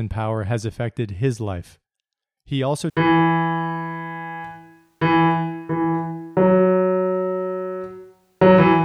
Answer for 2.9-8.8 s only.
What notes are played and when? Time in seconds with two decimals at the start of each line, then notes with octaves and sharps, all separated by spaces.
2.97 E3
5.01 E3
5.69 E3
6.37 F#3
8.41 F#3
8.58 E3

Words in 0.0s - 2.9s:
in power has affected his life. He also